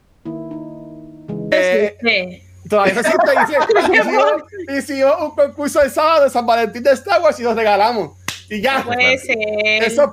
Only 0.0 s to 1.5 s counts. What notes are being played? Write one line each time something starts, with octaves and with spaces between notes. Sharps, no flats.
D#3 A#3 E4
D#4
C#3 E3 G#3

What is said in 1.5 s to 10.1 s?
Eso existe. Todavía se existe. Hice- hicimos, hicimos un concurso de sábado de San Valentín de Star Wars y los regalamos. Y ya. No puede ser. Esos